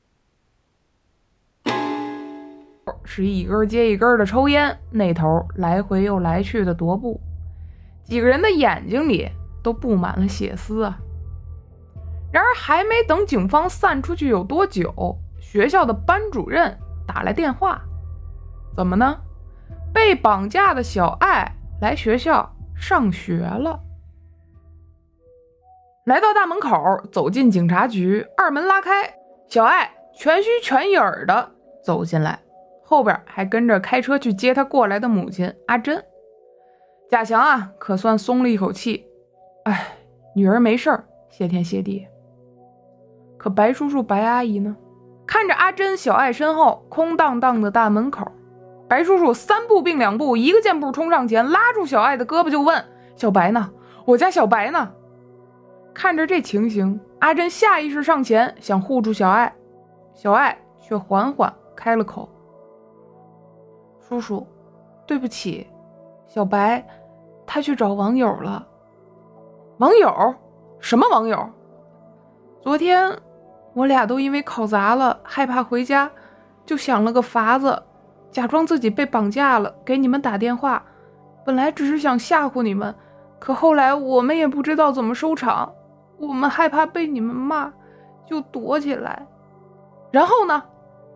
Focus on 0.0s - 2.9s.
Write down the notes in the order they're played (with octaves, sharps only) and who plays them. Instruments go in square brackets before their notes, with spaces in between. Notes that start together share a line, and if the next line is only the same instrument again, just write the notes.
[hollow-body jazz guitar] D4 E4 F#4 G#4 E5 C6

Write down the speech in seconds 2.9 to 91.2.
是一根接一根的抽烟，那头来回又来去的踱步，几个人的眼睛里。都布满了血丝啊！然而，还没等警方散出去有多久，学校的班主任打来电话，怎么呢？被绑架的小爱来学校上学了。来到大门口，走进警察局，二门拉开，小爱全虚全影的走进来，后边还跟着开车去接他过来的母亲阿珍。贾强啊，可算松了一口气。哎，女儿没事儿，谢天谢地。可白叔叔、白阿姨呢？看着阿珍、小爱身后空荡荡的大门口，白叔叔三步并两步，一个箭步冲上前，拉住小爱的胳膊就问：“小白呢？我家小白呢？”看着这情形，阿珍下意识上前想护住小爱，小爱却缓缓开了口：“叔叔，对不起，小白他去找网友了。”网友？什么网友？昨天我俩都因为考砸了，害怕回家，就想了个法子，假装自己被绑架了，给你们打电话。本来只是想吓唬你们，可后来我们也不知道怎么收场，我们害怕被你们骂，就躲起来。然后呢？